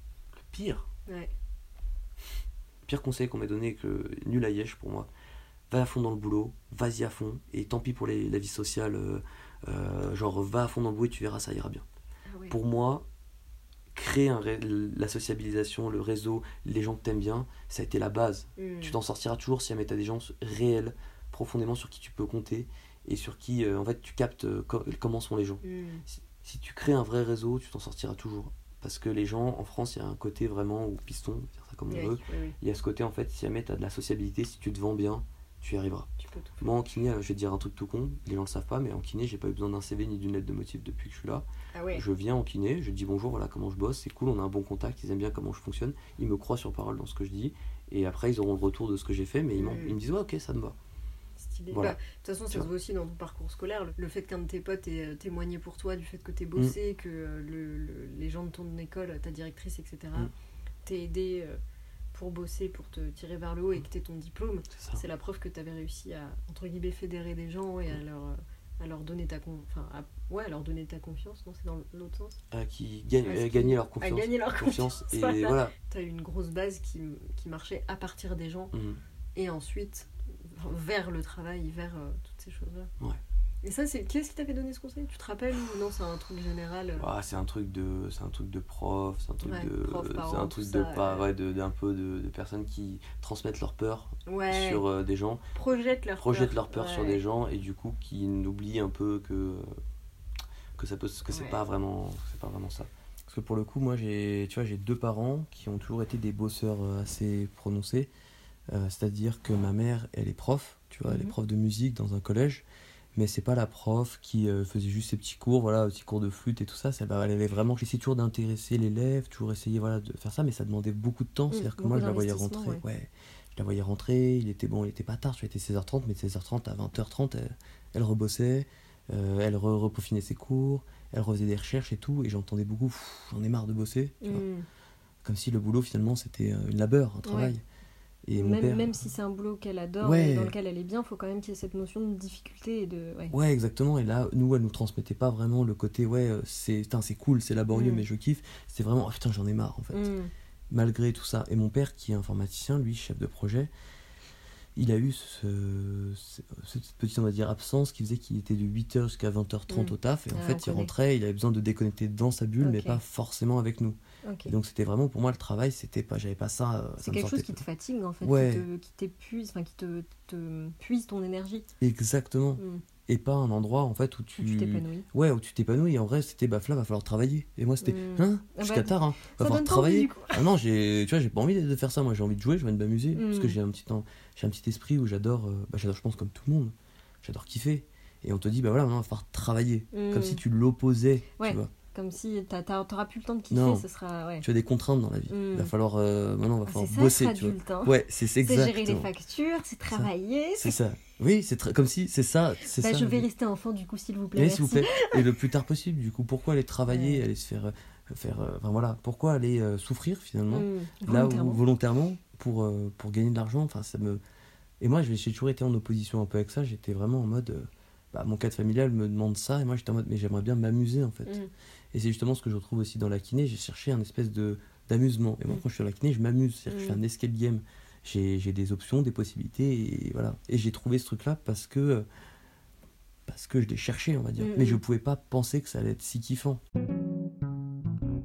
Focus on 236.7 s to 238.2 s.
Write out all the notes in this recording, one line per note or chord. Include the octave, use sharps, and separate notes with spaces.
A2 F3 B3
E3 F#3 C#4
C#3
A2 E3
F1 B1 B2 C#4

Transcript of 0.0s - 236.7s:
Le pire, Ouais. pire conseil qu'on m'ait donné que nul à Yesh pour moi. Va à fond dans le boulot, vas-y à fond, et tant pis pour les- la vie sociale, euh, euh, genre va à fond dans le et tu verras, ça ira bien. Ah ouais. Pour moi, créer un la sociabilisation, le réseau, les gens que t'aimes bien, ça a été la base. Mm. Tu t'en sortiras toujours si jamais t'as des gens réels, profondément sur qui tu peux compter, et sur qui, euh, en fait, tu captes euh, co- comment sont les gens. Mm. si, si tu crées un vrai réseau, tu t'en sortiras toujours. Parce que les gens, en France, il y a un côté vraiment, ou piston, on dire ça comme on Oui, veut, oui, oui. il y a ce côté, en fait, si jamais tu as de la sociabilité, si tu te vends bien, tu y arriveras. Tu peux tout Moi, en kiné, euh, je vais te dire un truc tout con, les gens le savent pas, mais en kiné, j'ai pas eu besoin d'un CV ni d'une lettre de motif depuis que je suis là. Ah ouais. Je viens en kiné, je dis bonjour, voilà comment je bosse, c'est cool, on a un bon contact, ils aiment bien comment je fonctionne, ils me croient sur parole dans ce que je dis, et après ils auront le retour de ce que j'ai fait, mais ils, Mm. ils me disent ouais, ok, ça me va. Stylé. Voilà. Bah, De toute façon, ça se voit aussi dans ton parcours scolaire. Le- Le fait qu'un de tes potes ait euh, témoigné pour toi du fait que Mm. t'aies bossé, que euh, le- le- les gens de ton école, ta directrice, etc., Mm. t'aient aidé euh, pour bosser, pour te tirer vers le haut et que t'aies ton diplôme, C'est la preuve que t'avais réussi à, entre guillemets, fédérer des gens et à Mm. leur, à leur donner ta con- enfin, à- ouais, à leur donner ta confiance. Non, c'est dans l'autre sens. Euh, qui Ouais, qui- gagner leur À confiance. gagner leur confiance. confiance. Et Voilà. voilà. T'as eu une grosse base qui, qui marchait à partir des gens Mm. et ensuite vers le travail, vers euh, toutes ces choses-là. Ouais. Et ça, c'est qui est-ce qui t'avait donné ce conseil? Tu te rappelles ou non C'est un truc général. euh, Ah, c'est un truc de c'est un truc de prof c'est un truc Ouais, de c'est un truc ça, de pas ouais. d'un peu de, de personnes qui transmettent leur peur Ouais. sur euh, des gens Projette leur projettent peur. leur peur sur des gens et du coup qui n'oublient un peu que que ça peut que c'est Ouais. pas vraiment c'est pas vraiment ça parce que pour le coup moi j'ai tu vois j'ai deux parents qui ont toujours été des bosseurs euh, assez prononcés Euh, c'est-à-dire que ma mère elle est prof tu vois elle est Mhm. prof de musique dans un collège mais c'est pas la prof qui euh, faisait juste ses petits cours voilà petits cours de flûte et tout ça. Ça elle avait vraiment essayé toujours d'intéresser l'élève toujours essayer voilà de faire ça mais ça demandait beaucoup de temps. C'est à dire que moi je la voyais rentrer. ouais. je la voyais rentrer. Il était bon il était pas tard. Tu était 16h30 mais de 16h30 à 20h30 elle, elle rebossait euh, elle re- ses cours elle refaisait des recherches et tout. Et j'entendais beaucoup j'en ai marre de bosser tu vois. Mm. comme si le boulot finalement c'était euh, une labeur un travail et même, père même si c'est un boulot qu'elle adore Ouais. et dans lequel elle est bien, faut quand même qu'il y ait cette notion de difficulté et de. Ouais. Ouais, exactement. Et là, nous, elle nous transmettait pas vraiment le côté, ouais, euh, c'est c'est cool, c'est laborieux, Mm. mais je kiffe. C'était vraiment, oh, putain, j'en ai marre, en fait. Mm. Malgré tout ça. Et mon père, qui est informaticien, lui, chef de projet, il a eu ce, ce- cette petite, on va dire, absence qui faisait qu'il était de 8h jusqu'à 20h30 Mm. au taf. Et en Ah, fait, il connaît. rentrait, il avait besoin de déconnecter dans sa bulle, mais pas forcément avec nous. Et donc, c'était vraiment, pour moi, le travail, c'était pas, j'avais pas ça. euh, C'est quelque chose qui te fatigue en fait, Ouais. qui te- qui t'épuise, enfin qui te, te puise ton énergie. Exactement. Mm. Et pas un endroit, en fait, où tu. tu t'épanouis. Ouais, où tu t'épanouis. En vrai, c'était, bah, là, va falloir travailler. Et moi, c'était, Mm. hein, Ah jusqu'à bah, tard, hein. Va falloir travailler. envie du coup. Ah non, j'ai, tu vois, j'ai pas envie de faire ça. Moi, j'ai envie de jouer, j'ai envie de m'amuser. Parce que Mm. j'ai un petit, temps- j'ai un petit esprit où j'adore, euh, bah, j'adore, je pense, comme tout le monde. J'adore kiffer. Et on te dit, bah voilà, maintenant, va falloir travailler. Mm. Comme si tu l'opposais. Ouais. Tu vois. Comme si t'as- t'auras plus le temps de kiffer, Non. ce sera. Ouais. Tu as des contraintes dans la vie. Il va falloir, euh, maintenant, va Ah, falloir c'est bosser, tu vois. hein. Ouais, c'est, c'est C'est gérer les factures, c'est travailler. C'est ça. Oui, c'est comme si, c'est ça, c'est Bah, ça. je vais rester enfant du coup, s'il vous plaît. S'il vous plaît, et le plus tard possible. Du coup, pourquoi aller travailler, Ouais. aller se faire, euh, faire, euh, enfin voilà, pourquoi aller euh, souffrir finalement Mm. là où Volontairement. pour euh, pour gagner de l'argent. Enfin, ça me. Et moi, j'ai toujours été en opposition un peu avec ça. J'étais vraiment en mode, euh, bah, mon cadre familial me demande ça, et moi j'étais en mode, mais j'aimerais bien m'amuser en fait. Mm. Et c'est justement ce que je retrouve aussi dans la kiné. J'ai cherché un espèce de d'amusement. Et moi, Mm. quand je suis à la kiné, je m'amuse. C'est-à-dire que je fais un escape game. J'ai des options, des possibilités, et voilà. Et j'ai trouvé ce truc-là parce que parce que je l'ai cherché, on va dire. Mm, Mais mm. je pouvais pas penser que ça allait être si kiffant.